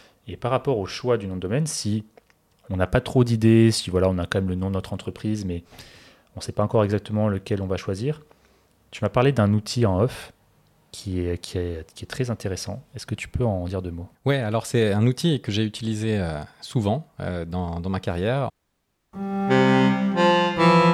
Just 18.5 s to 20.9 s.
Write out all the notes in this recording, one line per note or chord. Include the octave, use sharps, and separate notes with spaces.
G3
C3
F3
E3 F3